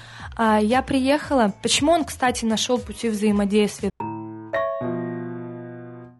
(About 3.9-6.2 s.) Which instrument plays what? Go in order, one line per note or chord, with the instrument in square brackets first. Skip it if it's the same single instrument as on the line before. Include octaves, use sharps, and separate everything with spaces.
[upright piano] A2 [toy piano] A#5
[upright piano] C#5 A#6 [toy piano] E5 C#6
[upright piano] B2 F3